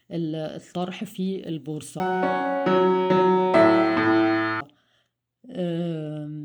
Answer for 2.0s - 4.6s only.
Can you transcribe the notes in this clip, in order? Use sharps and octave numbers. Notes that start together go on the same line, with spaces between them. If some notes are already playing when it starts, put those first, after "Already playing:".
Already playing: F#3 F#5
C#4
F#3
F#3
A2 E5
A2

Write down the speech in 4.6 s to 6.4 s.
آه،